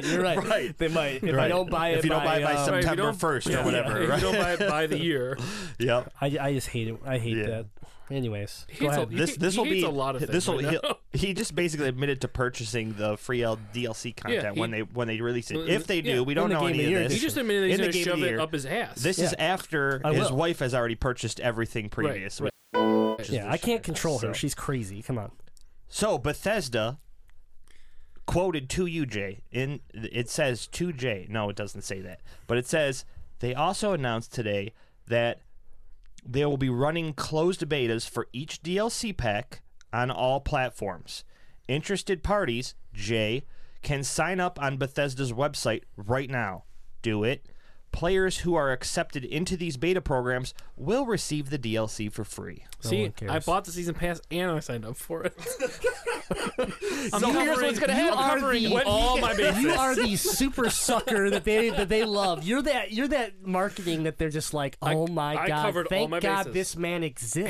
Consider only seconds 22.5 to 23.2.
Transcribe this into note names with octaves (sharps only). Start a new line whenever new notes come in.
A2 B4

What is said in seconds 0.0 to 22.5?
You're right. Right. They might. If I don't buy it, If you don't buy it by uh, some- Right, if you September don't- 1st or yeah, whatever, If you don't buy it by the year, yep. I, I just hate it. I hate Yeah. that. Anyways, He go hates a- ahead. This this will hates be a lot of things this will right he, now. he just basically admitted to purchasing the free L DLC content he- when they when they release it. If they do, yeah. we don't know Game any of of Year this. he just admitted he's going to Game shove it up his ass. This is after his wife has already purchased everything previous, right.